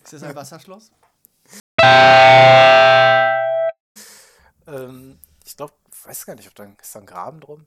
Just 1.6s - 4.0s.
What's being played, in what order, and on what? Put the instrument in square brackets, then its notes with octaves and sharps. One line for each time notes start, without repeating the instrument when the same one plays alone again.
[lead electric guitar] E5 G5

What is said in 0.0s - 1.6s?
Ist das ein Wasserschloss?